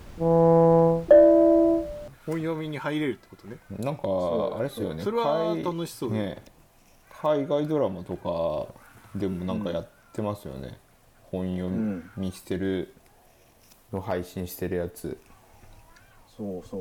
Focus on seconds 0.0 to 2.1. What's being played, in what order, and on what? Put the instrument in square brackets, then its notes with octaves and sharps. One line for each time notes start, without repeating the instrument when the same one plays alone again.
[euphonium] E3
[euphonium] E4 [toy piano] D5